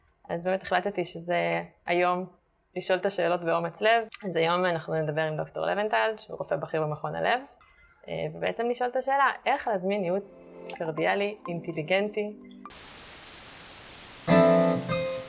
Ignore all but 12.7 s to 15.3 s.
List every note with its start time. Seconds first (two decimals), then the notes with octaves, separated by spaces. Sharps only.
14.28 E3 F3 C4 D4 E4 A4
14.89 C5 D#6